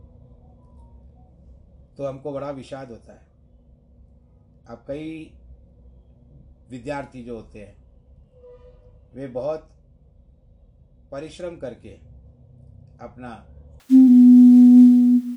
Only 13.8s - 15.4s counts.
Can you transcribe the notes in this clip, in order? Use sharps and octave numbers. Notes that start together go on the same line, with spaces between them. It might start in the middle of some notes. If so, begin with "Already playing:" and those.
C4
B3